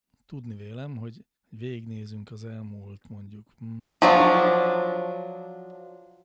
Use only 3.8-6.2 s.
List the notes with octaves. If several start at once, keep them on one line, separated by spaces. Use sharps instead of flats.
F3 F#3 D4